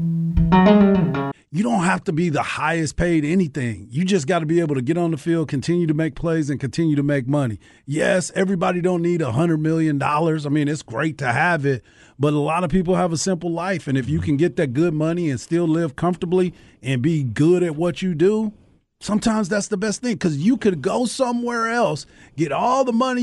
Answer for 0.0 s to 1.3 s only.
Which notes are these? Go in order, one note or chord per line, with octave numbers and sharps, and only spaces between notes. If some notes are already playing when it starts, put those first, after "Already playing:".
Already playing: E3
E3
F#3
G#3
G3
F#3
C3
C#3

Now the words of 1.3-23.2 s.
you don't have to be the highest paid anything. You just got to be able to get on the field, continue to make plays, and continue to make money. Yes, everybody don't need a hundred million dollars. I mean, it's great to have it, but a lot of people have a simple life, and if you can get that good money and still live comfortably and be good at what you do, sometimes that's the best thing because you could go somewhere else, get all the money